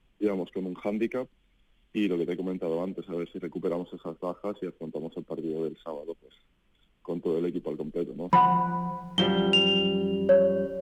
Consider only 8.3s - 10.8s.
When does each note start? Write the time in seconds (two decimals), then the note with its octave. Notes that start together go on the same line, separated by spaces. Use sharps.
8.33 F3 F#5 B5
9.18 F#2 F3 G3 G7
9.53 F7
10.29 C#5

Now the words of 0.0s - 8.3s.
íbamos con un hándicap y lo que te he comentado antes, a ver si recuperamos esas bajas y afrontamos el partido del sábado, pues con todo el equipo al completo, ¿no?